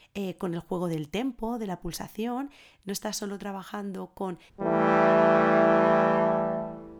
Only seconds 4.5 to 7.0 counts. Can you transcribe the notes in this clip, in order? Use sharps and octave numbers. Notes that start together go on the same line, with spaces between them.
E3 G3 A3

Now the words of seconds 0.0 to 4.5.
eh, con el juego del tempo, de la pulsación, no estás solo trabajando con